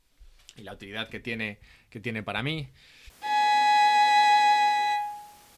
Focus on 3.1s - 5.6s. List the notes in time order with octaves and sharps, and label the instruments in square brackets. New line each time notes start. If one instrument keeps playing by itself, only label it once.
[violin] G#5 B6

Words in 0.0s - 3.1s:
y la utilidad que tiene, que tiene para mí.